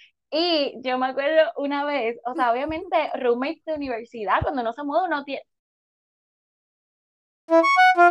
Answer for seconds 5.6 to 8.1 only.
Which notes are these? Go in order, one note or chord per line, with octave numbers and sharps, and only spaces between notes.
E4
C#6
F#5
F4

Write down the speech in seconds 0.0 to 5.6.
Y yo me acuerdo una vez, o sea, obviamente roommates de universidad, cuando uno se muda, uno tiene,